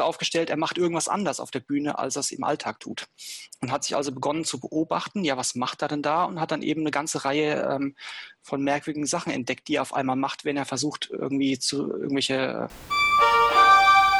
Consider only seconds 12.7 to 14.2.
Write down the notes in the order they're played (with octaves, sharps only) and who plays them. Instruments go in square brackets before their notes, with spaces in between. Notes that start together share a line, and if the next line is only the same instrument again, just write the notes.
[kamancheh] D6
A#4 D5
G5 D6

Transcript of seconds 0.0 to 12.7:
aufgestellt, er macht irgendwas anders auf der Bühne, als er es im Alltag tut. Und hat sich also begonnen zu beobachten, ja, was macht er denn da? Und hat dann eben eine ganze Reihe ähm, von merkwürdigen Sachen entdeckt, die er auf einmal macht, wenn er versucht, irgendwie zu irgendwelche